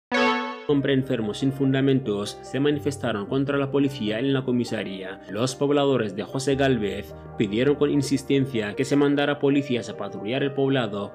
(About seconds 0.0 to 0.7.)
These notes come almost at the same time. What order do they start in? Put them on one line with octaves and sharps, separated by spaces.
B3 C#5 A4